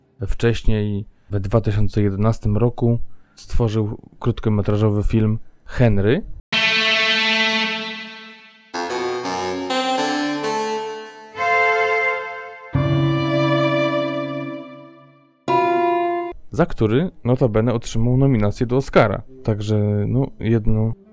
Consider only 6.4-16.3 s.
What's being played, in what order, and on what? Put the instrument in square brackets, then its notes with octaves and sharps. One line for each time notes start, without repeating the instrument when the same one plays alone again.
[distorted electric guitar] A3
[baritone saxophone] F2
B2
F#2
C4
D3
A3
[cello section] A4 C5 F5
[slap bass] C#3 C4 [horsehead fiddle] E4 D5
[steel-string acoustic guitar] F4 [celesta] F#4 B5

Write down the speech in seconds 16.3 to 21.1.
za który notabene otrzymał nominację do Oscara. Także, no, jedno